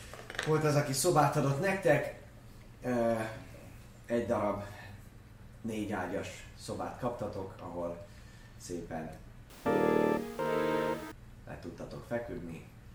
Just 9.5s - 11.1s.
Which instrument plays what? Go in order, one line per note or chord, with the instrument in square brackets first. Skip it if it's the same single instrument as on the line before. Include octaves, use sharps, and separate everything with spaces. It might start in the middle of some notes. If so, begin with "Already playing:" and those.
[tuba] D#1 [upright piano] A#3 [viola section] G#4 [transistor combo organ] A4 D5
[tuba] D#2 [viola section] D#4 E4 A4 [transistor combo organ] A#4 C5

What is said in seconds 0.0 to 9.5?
volt az, aki szobát adott nektek. Uh, egy darab négy ágyas szobát kaptatok, ahol szépen